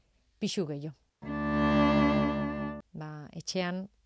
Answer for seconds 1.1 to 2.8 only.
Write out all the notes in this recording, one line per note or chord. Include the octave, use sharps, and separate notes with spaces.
D2 D4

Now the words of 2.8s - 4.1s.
Ba, etxean